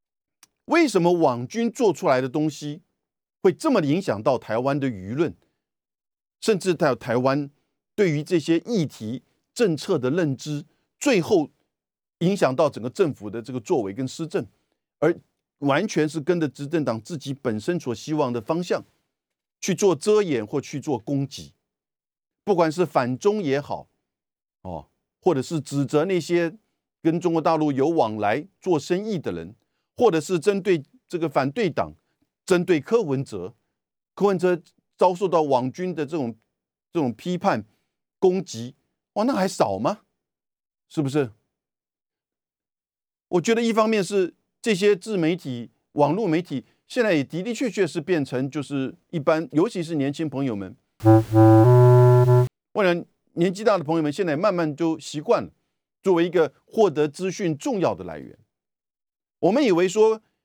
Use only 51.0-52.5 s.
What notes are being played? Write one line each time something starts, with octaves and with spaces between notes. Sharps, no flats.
A2
A2
B2
B2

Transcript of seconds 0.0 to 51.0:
为什么网军做出来的东西会这么影响到台湾的舆论，甚至到台湾对于这些议题政策的认知，最后影响到整个政府的这个作为跟施政，而完全是跟着执政党自己本身所希望的方向去做遮掩或去做攻击。不管是反中也好，哦，或者是指责那些跟中国大陆有往来做生意的人，或者是针对这个反对党，针对柯文哲，柯文哲遭受到网军的这种这种批判攻击，哇，那还少吗？是不是？我觉得一方面是这些自媒体、网络媒体现在也的的确确是变成就是一般，尤其是年轻朋友们，